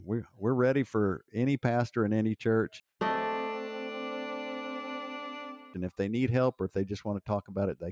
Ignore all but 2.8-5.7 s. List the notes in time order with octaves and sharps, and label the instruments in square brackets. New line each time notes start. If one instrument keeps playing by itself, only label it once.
[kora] A3 D#5 [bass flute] C4 [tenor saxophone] D4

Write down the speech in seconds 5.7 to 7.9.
And if they need help or if they just want to talk about it, they